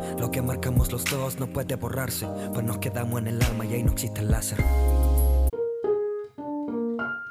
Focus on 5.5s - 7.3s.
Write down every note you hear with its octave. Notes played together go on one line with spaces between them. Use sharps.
A#4
G#4
D4
A#3
F6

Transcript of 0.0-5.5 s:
Lo que marcamos los dos no puede borrarse. Pues nos quedamos en el alma y ahí no existe el láser.